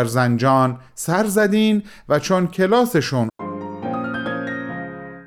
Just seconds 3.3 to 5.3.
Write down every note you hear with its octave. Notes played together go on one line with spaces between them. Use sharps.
G2 F3 G#3 C6
A#5
A#2 F3 A#3 C#4 G5
D#6
F6
G6
A#2 F3 A#3 C#4 G#6
A#6
C#2 C#3 F3